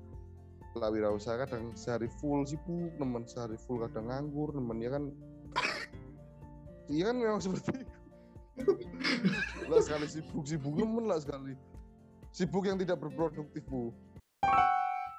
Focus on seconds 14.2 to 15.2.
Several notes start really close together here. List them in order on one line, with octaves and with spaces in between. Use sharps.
G5 C#6 E6 F#5